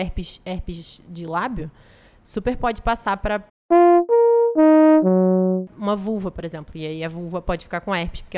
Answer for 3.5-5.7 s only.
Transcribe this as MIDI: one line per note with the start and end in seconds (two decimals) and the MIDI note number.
3.71 3.98 65
4.10 4.49 70
4.57 4.99 63
5.04 5.62 54